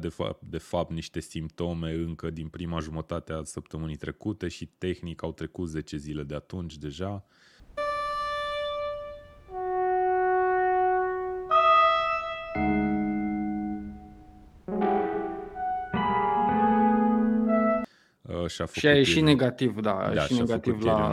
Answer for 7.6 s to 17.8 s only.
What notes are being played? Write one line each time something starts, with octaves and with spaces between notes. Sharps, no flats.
D5
F#4
E5 D#6
D2 G#3 D#4 F#5 C7
F#3 G#3
E4 G4 G#4 F#5
F#5
G3 A#3 G#4 B5
A3 B3
E5